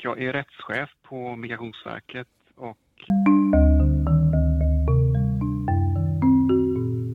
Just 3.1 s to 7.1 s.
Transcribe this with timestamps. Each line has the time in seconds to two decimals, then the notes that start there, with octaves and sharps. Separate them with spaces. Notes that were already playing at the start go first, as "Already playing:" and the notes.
Already playing: G3
3.26 D4
3.53 D2
3.80 D3
4.07 D#3
4.34 D2
4.61 D2
4.88 C3
5.15 G3
5.41 D4
5.68 F#2
5.96 D#3
6.22 C4
6.49 F#4
6.76 A#2